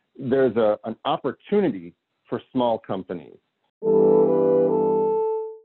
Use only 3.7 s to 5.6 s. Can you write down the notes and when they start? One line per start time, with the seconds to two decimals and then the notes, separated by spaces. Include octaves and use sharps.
3.82 G2 E3 G3 B3 A4
4.25 B4
4.67 A4